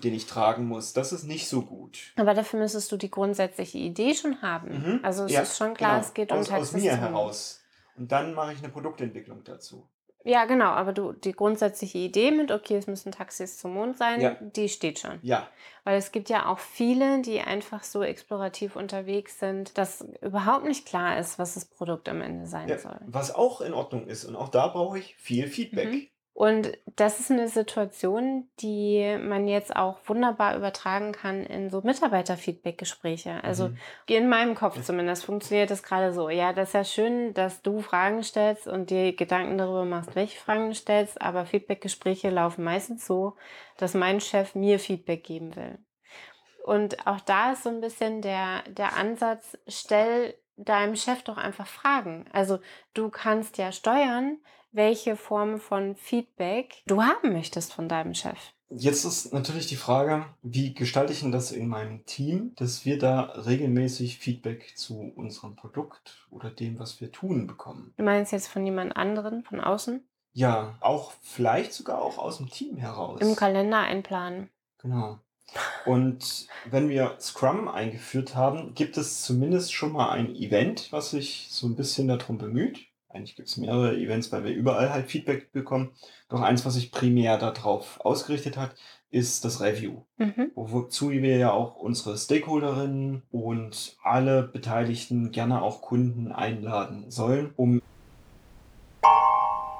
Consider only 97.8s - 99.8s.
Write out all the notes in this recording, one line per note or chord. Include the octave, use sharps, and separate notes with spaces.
D#5 G5 G#5 A#5 C6 C#6